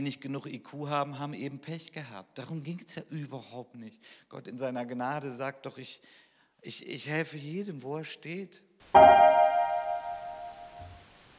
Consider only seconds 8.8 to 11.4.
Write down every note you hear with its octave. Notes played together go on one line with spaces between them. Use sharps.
D#5 F5 G5 A#5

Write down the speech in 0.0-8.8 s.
nicht genug IQ haben, haben eben Pech gehabt. Darum ging es ja überhaupt nicht. Gott in seiner Gnade sagt doch, ich, ich, ich helfe jedem, wo er steht